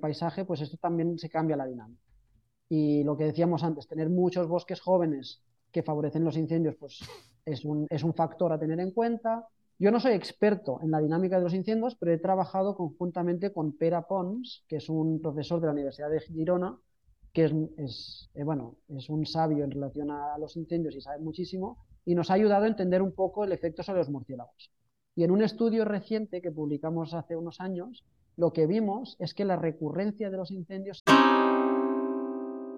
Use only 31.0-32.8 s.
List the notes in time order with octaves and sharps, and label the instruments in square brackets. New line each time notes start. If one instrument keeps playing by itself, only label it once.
[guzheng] C4 C#4 D#4 E4 G4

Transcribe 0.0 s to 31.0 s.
paisaje, pues esto también se cambia la dinámica. Y lo que decíamos antes, tener muchos bosques jóvenes que favorecen los incendios, pues es un, es un factor a tener en cuenta. Yo no soy experto en la dinámica de los incendios, pero he trabajado conjuntamente con Pere Pons, que es un profesor de la Universidad de Girona, que es, es, eh, bueno, es un sabio en relación a los incendios y sabe muchísimo, y nos ha ayudado a entender un poco el efecto sobre los murciélagos. Y en un estudio reciente que publicamos hace unos años, lo que vimos es que la recurrencia de los incendios